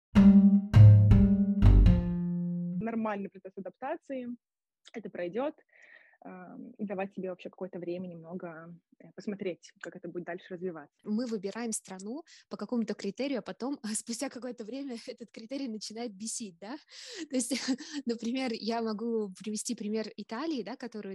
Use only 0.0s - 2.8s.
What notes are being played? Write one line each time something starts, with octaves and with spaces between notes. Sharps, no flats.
G3 G#3
G#2 F3
G3 G#3
G1 F#3
F3